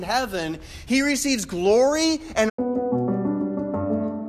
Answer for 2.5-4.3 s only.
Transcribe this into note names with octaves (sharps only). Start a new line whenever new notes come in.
B3
B3
B2
G3
D4
G3
D4
G2
A3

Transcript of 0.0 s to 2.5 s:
in heaven? He receives glory and